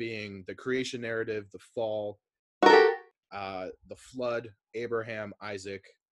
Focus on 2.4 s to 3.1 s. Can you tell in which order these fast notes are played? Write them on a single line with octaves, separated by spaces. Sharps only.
F#4 A#4 A4 G4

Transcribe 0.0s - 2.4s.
being the creation narrative, the fall,